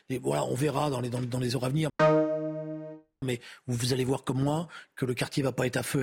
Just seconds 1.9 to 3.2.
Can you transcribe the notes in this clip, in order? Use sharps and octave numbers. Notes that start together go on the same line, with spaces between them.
D#3 D#4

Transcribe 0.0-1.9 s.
Et Voilà, on verra dans les dans, dans les heures à venir.